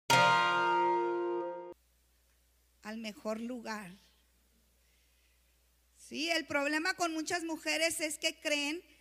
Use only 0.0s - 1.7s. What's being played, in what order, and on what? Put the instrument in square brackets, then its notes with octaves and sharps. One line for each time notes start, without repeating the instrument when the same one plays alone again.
[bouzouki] F3 A#4